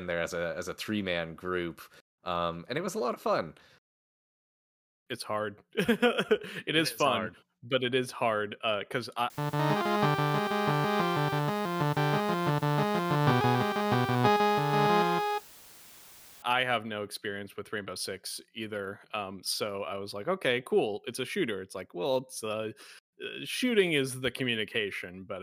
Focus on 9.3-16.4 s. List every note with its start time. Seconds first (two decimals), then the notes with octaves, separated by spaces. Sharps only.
9.38 D3
9.53 D3
9.59 D#4
9.70 G#3
9.76 G4
9.81 G#3 F4
10.02 D3 G4
10.18 D3
10.34 G#3
10.51 G#3
10.67 D3
10.84 G#3
10.99 F3
11.16 D3
11.32 D3
11.48 G#3
11.65 F3
11.80 D3
11.96 D3 G4
12.13 G#3
12.29 F3
12.46 D3
12.62 D3
12.78 G#3
12.94 F3
13.10 D3
13.27 B2 G4
13.41 B2 G#4
13.54 G4
13.60 G#3
13.76 G#3
13.91 B2 G4
14.08 B2
14.24 G#3 G#4
14.40 G#3
14.57 D3
14.73 G#3
14.89 F3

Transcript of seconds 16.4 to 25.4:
I, I, have no experience with Rainbow Six either. Um, so I was like, okay, cool. It's a shooter. It's like, well, it's uh, uh shooting is the communication, but